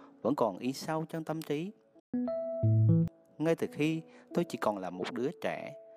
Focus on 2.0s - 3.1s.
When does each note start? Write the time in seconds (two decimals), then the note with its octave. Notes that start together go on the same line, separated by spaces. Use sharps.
2.14 B3
2.28 E5
2.63 A2
2.89 E3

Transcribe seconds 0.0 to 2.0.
vẫn còn in sâu trong tâm trí.